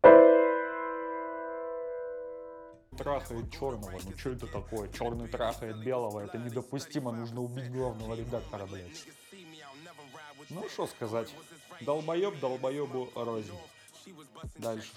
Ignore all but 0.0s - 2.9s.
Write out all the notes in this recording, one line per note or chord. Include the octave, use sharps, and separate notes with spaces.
E4 B4 C5 D5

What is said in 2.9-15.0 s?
трахает черного, ну чё это такое? Черный трахает белого, это недопустимо, нужно убить главного редактора, блядь. Ну что сказать, долбоеб долбоебу рознь. Дальше